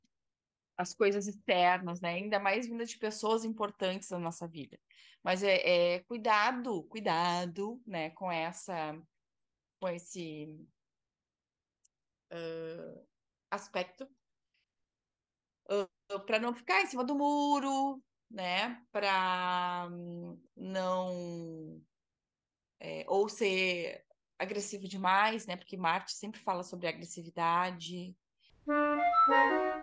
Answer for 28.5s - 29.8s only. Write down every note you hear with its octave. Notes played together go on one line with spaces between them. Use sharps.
D4
F5
E6
C#4 A#4 C5 A#5
D#4 F#4